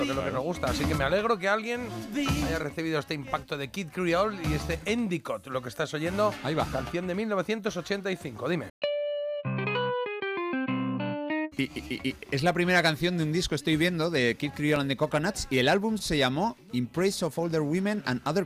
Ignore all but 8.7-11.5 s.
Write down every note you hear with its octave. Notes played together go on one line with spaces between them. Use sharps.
D5
C3 G3
G4
G#4
B4
G#4
G4
F4
C4
B2 G3 C4
D4
D#4